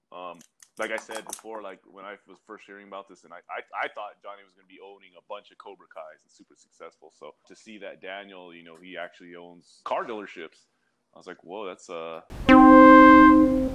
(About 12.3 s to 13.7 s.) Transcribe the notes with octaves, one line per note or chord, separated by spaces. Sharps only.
C4 D#4 C5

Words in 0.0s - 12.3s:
Um, like I said before, like when I was first hearing about this, and I, I, I thought Johnny was going to be owning a bunch of Cobra Kai's and super successful. So to see that Daniel, you know, he actually owns car dealerships, I was like, whoa, that's uh,